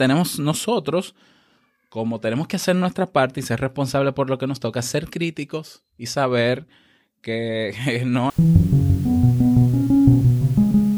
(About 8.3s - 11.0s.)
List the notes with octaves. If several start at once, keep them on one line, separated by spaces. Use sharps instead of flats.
E3
F#2
C#3
F#2
B3
B2
B3
B2
C#4
C#4
B2
B2
C#3
G#3
G#3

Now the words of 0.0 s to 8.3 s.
tenemos nosotros, como tenemos que hacer nuestra parte y ser responsables por lo que nos toca, ser críticos y saber que no